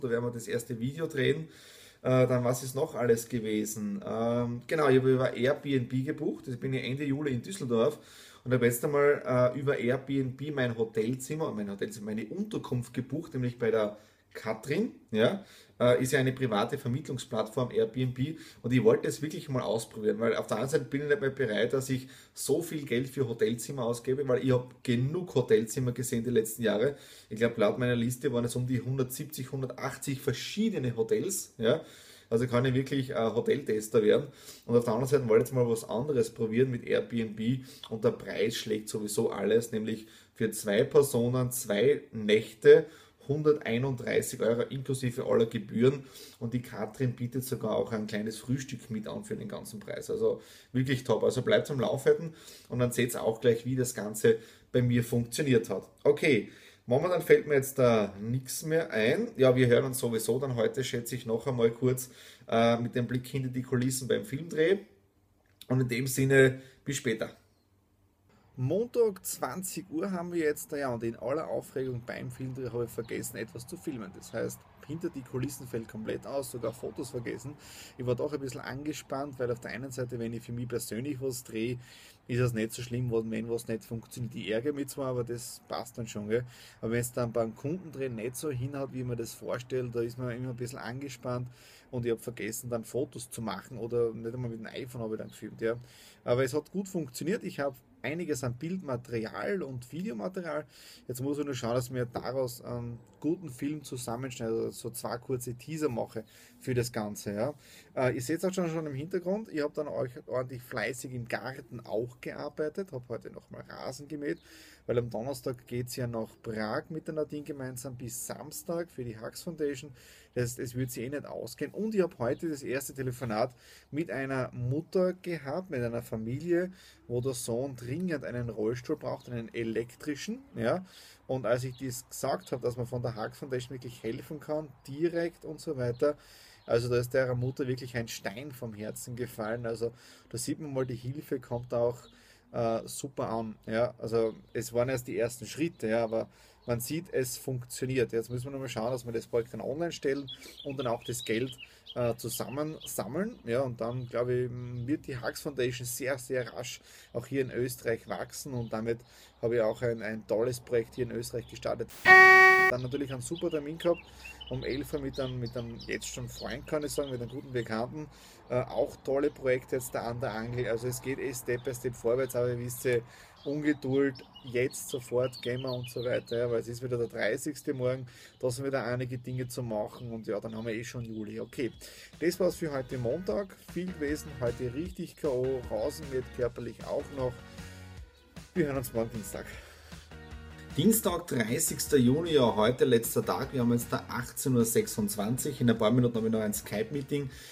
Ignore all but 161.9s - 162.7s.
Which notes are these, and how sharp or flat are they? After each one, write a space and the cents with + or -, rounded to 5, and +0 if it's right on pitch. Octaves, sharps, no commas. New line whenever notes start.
F#4 +30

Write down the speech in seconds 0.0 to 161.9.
Da werden wir das erste Video drehen. Äh, dann was ist noch alles gewesen? Ähm, genau, ich habe über Airbnb gebucht. Ich bin ja Ende Juli in Düsseldorf und habe jetzt einmal äh, über Airbnb mein Hotelzimmer, mein Hotelzimmer, meine Unterkunft gebucht, nämlich bei der Katrin, ja, äh, ist ja eine private Vermittlungsplattform Airbnb und ich wollte es wirklich mal ausprobieren, weil auf der anderen Seite bin ich nicht mehr bereit, dass ich so viel Geld für Hotelzimmer ausgebe, weil ich habe genug Hotelzimmer gesehen die letzten Jahre. Ich glaube, laut meiner Liste waren es um die 170, 180 verschiedene Hotels, ja. Also kann ich wirklich äh, Hoteltester werden. Und auf der anderen Seite wollte ich jetzt mal was anderes probieren mit Airbnb und der Preis schlägt sowieso alles, nämlich für zwei Personen zwei Nächte 131 Euro inklusive aller Gebühren und die Katrin bietet sogar auch ein kleines Frühstück mit an für den ganzen Preis. Also wirklich top. Also bleibt am Laufenden und dann seht ihr auch gleich, wie das Ganze bei mir funktioniert hat. Okay, momentan fällt mir jetzt da nichts mehr ein. Ja, wir hören uns sowieso dann heute, schätze ich, noch einmal kurz äh, mit dem Blick hinter die Kulissen beim Filmdreh. Und in dem Sinne, bis später. Montag 20 Uhr haben wir jetzt, ja, und in aller Aufregung beim Filmdreh habe ich vergessen, etwas zu filmen. Das heißt, hinter die Kulissen fällt komplett aus, sogar Fotos vergessen. Ich war doch ein bisschen angespannt, weil auf der einen Seite, wenn ich für mich persönlich was drehe, ist das nicht so schlimm, wenn was nicht funktioniert. Ich ärgere mich zwar, aber das passt dann schon. Gell? Aber wenn es dann beim Kundendrehen nicht so hinhaut, wie man das vorstellt, da ist man immer ein bisschen angespannt und ich habe vergessen, dann Fotos zu machen oder nicht einmal mit dem iPhone habe ich dann gefilmt. Ja. Aber es hat gut funktioniert. Ich habe einiges an Bildmaterial und Videomaterial. Jetzt muss ich nur schauen, dass ich mir daraus einen guten Film zusammenschneide, oder so zwei kurze Teaser mache für das Ganze. Ja. Äh, ihr seht es auch schon, schon im Hintergrund. Ich habe dann euch ordentlich fleißig im Garten auch gearbeitet, habe heute nochmal Rasen gemäht, weil am Donnerstag geht es ja nach Prag mit der Nadine gemeinsam bis Samstag für die Hux Foundation. Das, das wird sie eh nicht ausgehen. Und ich habe heute das erste Telefonat mit einer Mutter gehabt, mit einer Familie, wo der Sohn dringend einen Rollstuhl braucht, einen elektrischen. Ja. Und als ich das gesagt habe, dass man von der Hux Foundation wirklich helfen kann, direkt und so weiter, also da ist der Mutter wirklich ein Stein vom Herzen gefallen. Also da sieht man mal, die Hilfe kommt auch äh, super an. Ja? Also es waren erst die ersten Schritte, ja, aber man sieht, es funktioniert. Jetzt müssen wir nochmal schauen, dass wir das Projekt dann online stellen und dann auch das Geld äh, zusammensammeln. Ja, und dann, glaube ich, wird die Hux Foundation sehr, sehr rasch auch hier in Österreich wachsen und damit habe ich auch ein, ein tolles Projekt hier in Österreich gestartet.